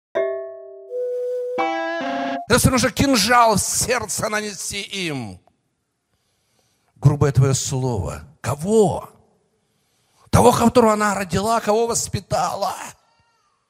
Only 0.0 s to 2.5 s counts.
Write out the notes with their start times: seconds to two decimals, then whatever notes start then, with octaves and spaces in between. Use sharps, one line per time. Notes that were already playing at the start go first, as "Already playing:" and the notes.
0.15 G4 D#5 E5
0.90 B4
1.59 E4 G5 C#6
2.01 C4 C#4 F5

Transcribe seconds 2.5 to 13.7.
это нужно кинжал в сердце нанести им. Грубое твое слово. Кого? Того, которого она родила, кого воспитала.